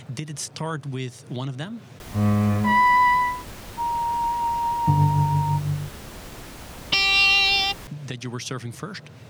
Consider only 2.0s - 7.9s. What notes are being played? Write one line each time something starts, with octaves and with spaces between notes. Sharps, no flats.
G#2
B5
A#5
G2 D3
G4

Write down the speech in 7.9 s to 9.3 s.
that you were serving first?